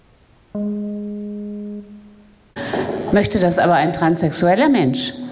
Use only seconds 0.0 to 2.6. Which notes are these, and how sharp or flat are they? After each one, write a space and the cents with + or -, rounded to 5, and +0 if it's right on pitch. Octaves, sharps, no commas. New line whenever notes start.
G#3 -5